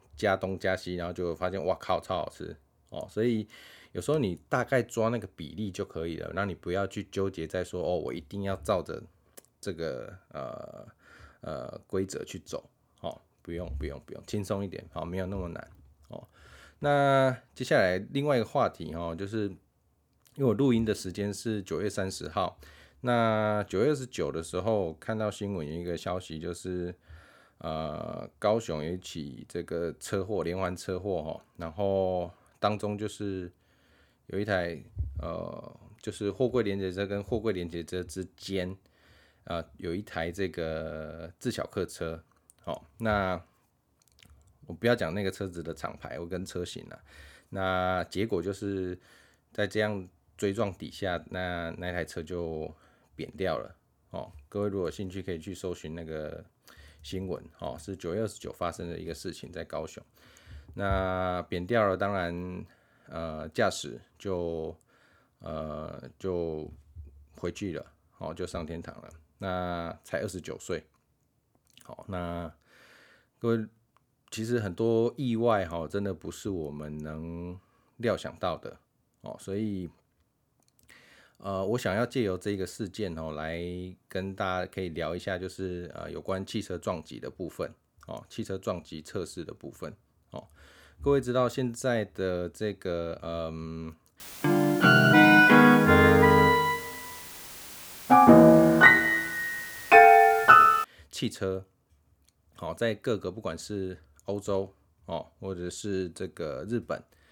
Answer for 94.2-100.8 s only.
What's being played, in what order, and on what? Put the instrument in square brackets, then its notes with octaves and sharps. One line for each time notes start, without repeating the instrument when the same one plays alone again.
[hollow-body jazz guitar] D3 [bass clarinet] G3 [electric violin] F4
[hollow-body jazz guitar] F2 G#2 D#3 [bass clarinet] C3 [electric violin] F6 F#6
[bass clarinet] D#4 [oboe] B4 [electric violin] F#5
[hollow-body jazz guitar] D#3 G#3 [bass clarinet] B3 [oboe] C#4 [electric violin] B4
[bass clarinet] F2 [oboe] F4 [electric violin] A#4
[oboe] B5
[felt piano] C4 F#5 G#5 D6
D#2 E3 D#5
F#6 A#6 B6
A4 F5 G5 A6 C#7 D#7
D#6 E6 F#6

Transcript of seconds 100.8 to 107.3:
汽车，好，在各个不管是欧洲哦，或者是这个日本，